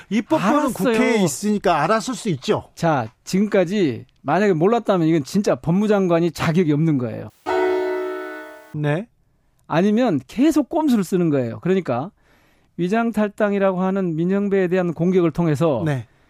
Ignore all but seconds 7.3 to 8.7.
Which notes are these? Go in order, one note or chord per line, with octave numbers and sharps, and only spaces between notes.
D#4 F#4 A4 E5 A#5